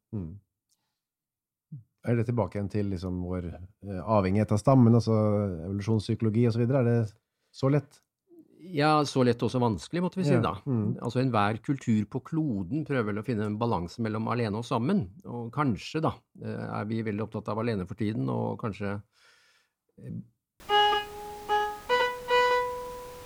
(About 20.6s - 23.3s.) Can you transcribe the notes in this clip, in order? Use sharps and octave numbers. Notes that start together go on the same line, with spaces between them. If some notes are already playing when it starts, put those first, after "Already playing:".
G#4
G#4
B4
B4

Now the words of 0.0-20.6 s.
Mm. Er det tilbake igjen til liksom vår eh, avhengighet av stammen, altså evolusjonspsykologi osv.? Er det så lett? Ja, så lett og så vanskelig, måtte vi si Ja, da. mm. Altså enhver kultur på kloden prøver vel å finne en balanse mellom alene og sammen, og kanskje, da, eh, er vi veldig opptatt av alene for tiden, og kanskje eh,